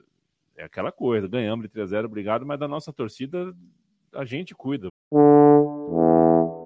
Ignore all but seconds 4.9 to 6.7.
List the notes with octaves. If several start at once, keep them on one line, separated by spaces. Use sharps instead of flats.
D3
E2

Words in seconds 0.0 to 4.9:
é aquela coisa, ganhamos de 3 a 0 obrigado, mas da nossa torcida a gente cuida.